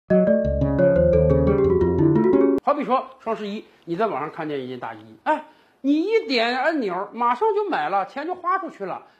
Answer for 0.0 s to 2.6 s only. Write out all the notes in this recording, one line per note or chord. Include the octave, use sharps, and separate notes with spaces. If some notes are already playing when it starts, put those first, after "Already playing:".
F#3 D#5
A3 D5
C#2
C#3
F3 C#5
D#2 C5
D#2 A4
C#3 G#4
G3 G#4
G4
F2
F#4
F2 F4
D3 E4
A3 F4
F#4
C#4 G4
G#4